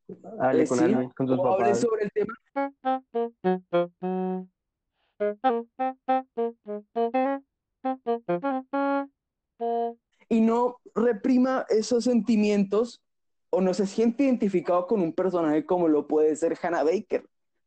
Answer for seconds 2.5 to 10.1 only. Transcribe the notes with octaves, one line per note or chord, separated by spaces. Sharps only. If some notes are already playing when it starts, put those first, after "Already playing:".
C#4
C4
A#3
F#3
F3
F#3
G#3
C4
A#3
C4
C4
A#3
G#3
A#3
C4
C#4
C4
A#3
F3
C#4
C4
C#4
A#3